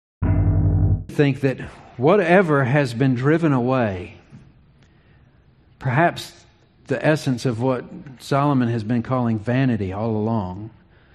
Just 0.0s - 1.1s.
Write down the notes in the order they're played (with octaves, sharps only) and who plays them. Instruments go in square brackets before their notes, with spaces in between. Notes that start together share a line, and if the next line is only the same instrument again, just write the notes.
[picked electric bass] G#1 F#2 B3 D4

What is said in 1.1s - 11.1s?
think that whatever has been driven away, perhaps the essence of what Solomon has been calling vanity all along,